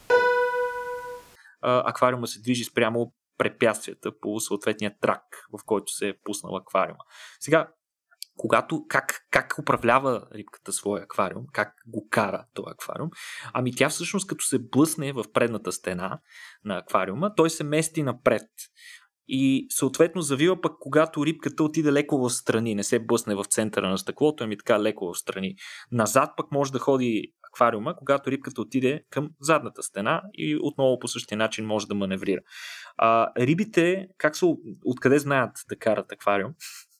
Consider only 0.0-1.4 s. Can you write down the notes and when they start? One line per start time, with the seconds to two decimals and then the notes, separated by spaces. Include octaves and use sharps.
0.10 B4